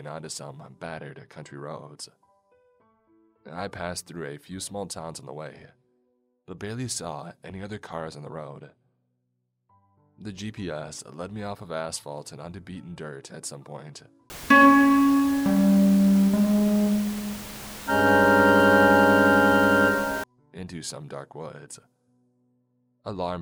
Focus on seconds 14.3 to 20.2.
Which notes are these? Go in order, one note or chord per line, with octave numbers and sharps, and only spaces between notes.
C#4
G3
G#3
G2 G#3 C#4 A#5 F6 G6